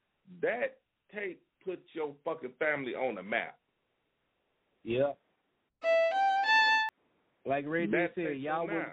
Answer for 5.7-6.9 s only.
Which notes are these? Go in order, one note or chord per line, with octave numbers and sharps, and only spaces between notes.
E5
G5
A5